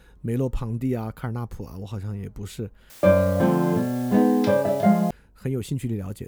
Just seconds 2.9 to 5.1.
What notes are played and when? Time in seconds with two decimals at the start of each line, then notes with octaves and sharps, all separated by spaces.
3.03 F#2 C5 D5
3.40 D3 F3 A3 C4
3.75 B2
4.11 G#3 B3 D#4
4.46 C#3 C5 D5
4.65 D5 E5
4.83 F3 G#3 D#5 F5